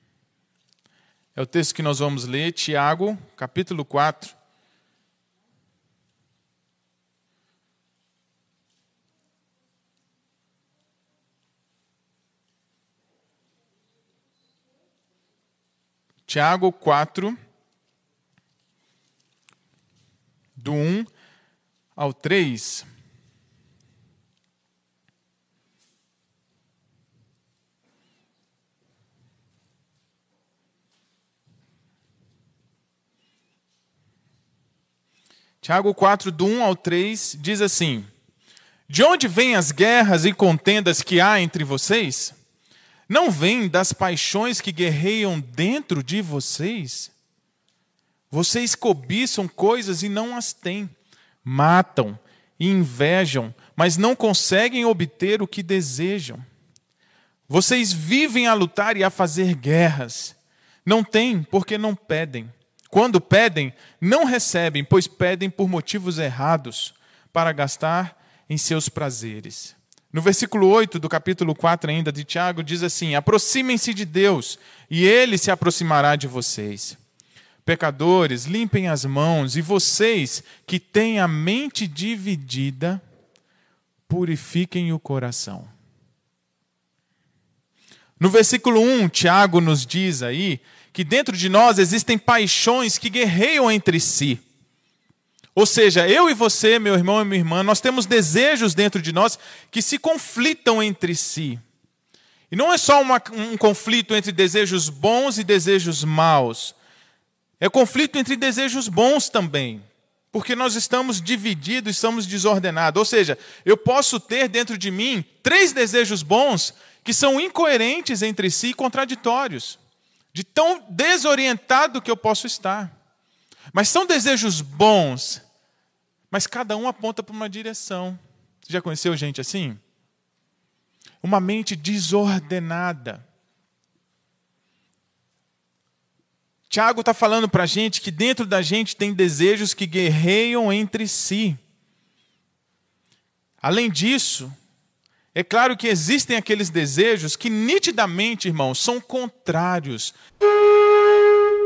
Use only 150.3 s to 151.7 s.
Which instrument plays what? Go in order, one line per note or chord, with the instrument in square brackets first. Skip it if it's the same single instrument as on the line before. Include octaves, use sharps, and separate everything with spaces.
[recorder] G#4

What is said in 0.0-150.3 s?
É o texto que nós vamos ler, Tiago, capítulo 4, Tiago 4, do 1 ao 3. Tiago 4, do 1 ao 3, diz assim: De onde vêm as guerras e contendas que há entre vocês? Não vem das paixões que guerreiam dentro de vocês? Vocês cobiçam coisas e não as têm, matam e invejam, mas não conseguem obter o que desejam. Vocês vivem a lutar e a fazer guerras. Não têm porque não pedem. Quando pedem, não recebem, pois pedem por motivos errados, para gastar em seus prazeres. No versículo 8 do capítulo 4 ainda de Tiago diz assim: Aproximem-se de Deus, e ele se aproximará de vocês. Pecadores, limpem as mãos, e vocês que têm a mente dividida, purifiquem o coração. No versículo 1, Tiago nos diz aí que dentro de nós existem paixões que guerreiam entre si. Ou seja, eu e você, meu irmão e minha irmã, nós temos desejos dentro de nós que se conflitam entre si. E não é só uma, um conflito entre desejos bons e desejos maus. É conflito entre desejos bons também. Porque nós estamos divididos, estamos desordenados. Ou seja, eu posso ter dentro de mim três desejos bons que são incoerentes entre si e contraditórios. De tão desorientado que eu posso estar. Mas são desejos bons, mas cada um aponta para uma direção. Você já conheceu gente assim? Uma mente desordenada. Tiago está falando para a gente que dentro da gente tem desejos que guerreiam entre si. Além disso, é claro que existem aqueles desejos que nitidamente, irmãos, são contrários